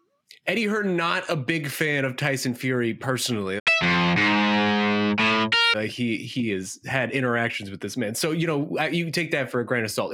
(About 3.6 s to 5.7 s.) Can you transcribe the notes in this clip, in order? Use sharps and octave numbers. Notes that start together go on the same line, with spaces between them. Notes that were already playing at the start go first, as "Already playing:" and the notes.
E5
F2
G#2
A2
A#4